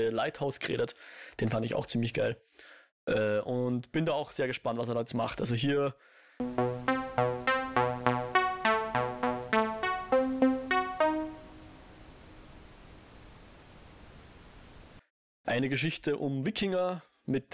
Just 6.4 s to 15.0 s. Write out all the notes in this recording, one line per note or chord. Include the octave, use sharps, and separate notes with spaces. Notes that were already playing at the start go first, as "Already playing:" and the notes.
Already playing: B2
B2
C4
B2
C4
B2
B2
F#4
A3
B2
B2
A3
F#4
C4
C4
F#4
D#4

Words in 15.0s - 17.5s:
eine Geschichte um Wikinger mit